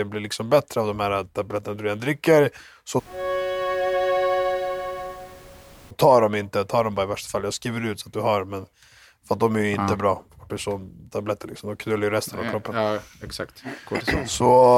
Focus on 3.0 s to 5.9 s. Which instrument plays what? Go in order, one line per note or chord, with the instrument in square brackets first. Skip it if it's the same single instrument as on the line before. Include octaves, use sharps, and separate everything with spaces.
[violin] F#4 C#5